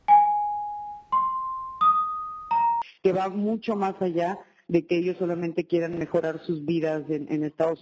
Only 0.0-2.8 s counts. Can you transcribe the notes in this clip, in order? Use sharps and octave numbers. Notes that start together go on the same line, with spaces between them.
G#5
C6
D#6
A#5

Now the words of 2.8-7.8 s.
que va mucho más allá de que ellos solamente quieran mejorar sus vidas en, Estados